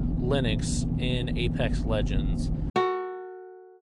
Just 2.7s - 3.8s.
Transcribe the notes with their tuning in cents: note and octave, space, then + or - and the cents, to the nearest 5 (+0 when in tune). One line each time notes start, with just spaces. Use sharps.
F#4 +0 A4 +40